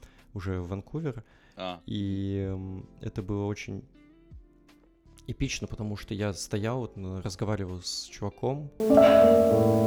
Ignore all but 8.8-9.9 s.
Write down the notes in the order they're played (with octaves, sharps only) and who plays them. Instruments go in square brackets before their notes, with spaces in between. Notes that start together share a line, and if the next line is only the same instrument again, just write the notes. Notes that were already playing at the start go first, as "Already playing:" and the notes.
Already playing: [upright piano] A3
[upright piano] C#4 [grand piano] D5
[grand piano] E5
D5
[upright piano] A#3
A2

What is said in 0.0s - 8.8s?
уже в Ванкувер. А, И эм, это было очень эпично, потому что я стоял, разговаривал с чуваком,